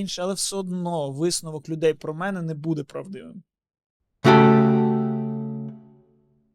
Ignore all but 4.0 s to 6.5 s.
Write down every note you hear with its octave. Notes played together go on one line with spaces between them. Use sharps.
C#3 A3 F#4 G4 A4